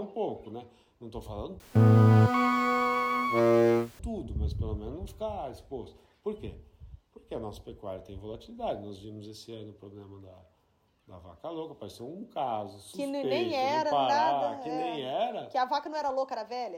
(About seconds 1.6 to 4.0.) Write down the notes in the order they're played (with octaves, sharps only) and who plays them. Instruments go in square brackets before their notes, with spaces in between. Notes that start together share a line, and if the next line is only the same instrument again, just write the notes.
[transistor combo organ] A2 [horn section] B3
[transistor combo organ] C#6
[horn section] A#2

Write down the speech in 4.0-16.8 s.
tudo, mas pelo menos não ficar exposto. Por quê? Porque a nossa pecuária tem volatilidade. Nós vimos esse ano o problema da, da vaca louca, apareceu um caso suspeito, que nem era Pará, nada, que é, nem era. Que a vaca não era louca, era velha.